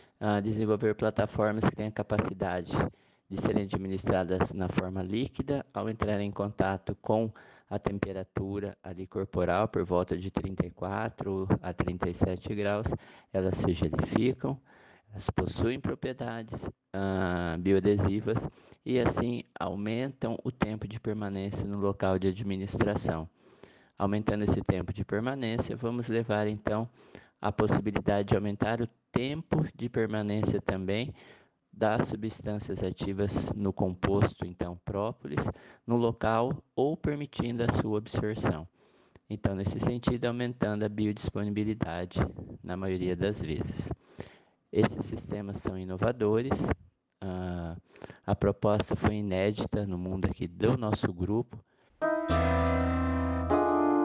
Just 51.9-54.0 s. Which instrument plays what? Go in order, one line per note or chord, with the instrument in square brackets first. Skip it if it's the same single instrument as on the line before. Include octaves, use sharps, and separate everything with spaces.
[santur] D#4 E4
[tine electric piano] E2 [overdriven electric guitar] C4 B4 [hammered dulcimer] D5 E5 F5
[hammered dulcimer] D3 D4 F4 [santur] G#4 D#6 [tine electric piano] D#5 E5 F#5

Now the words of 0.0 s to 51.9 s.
desenvolver plataformas que tenham capacidade de serem administradas na forma líquida, ao entrar em contato com a temperatura ali corporal por volta de 34 a 37 graus, elas se gelificam, elas possuem propriedades ah, bioadesivas e assim aumentam o tempo de permanência no local de administração. Aumentando esse tempo de permanência, vamos levar então a possibilidade de aumentar o tempo de permanência também das substâncias ativas no composto, então própolis, no local ou permitindo a sua absorção. Então, nesse sentido, aumentando a biodisponibilidade na maioria das vezes. Esses sistemas são inovadores. Uh, a proposta foi inédita no mundo aqui do nosso grupo,